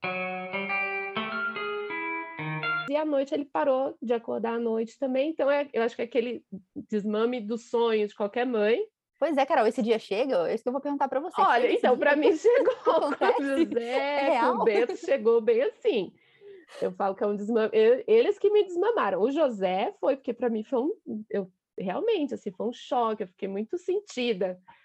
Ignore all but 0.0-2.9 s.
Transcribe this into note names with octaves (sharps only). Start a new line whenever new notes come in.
F#3
G3
G4
A3
F6
G#4
E4
D#3
F5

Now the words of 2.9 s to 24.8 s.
E à noite ele parou de acordar à noite também. Então, é, eu acho que é aquele desmame do sonho de qualquer mãe. Pois é, Carol, esse dia chega? É isso que eu vou perguntar para você. Olha, então, para mim chegou. o José, é o Beto, chegou bem assim. Eu falo que é um desmame. Eles que me desmamaram. O José foi, porque para mim foi um. Eu realmente, assim, foi um choque, eu fiquei muito sentida.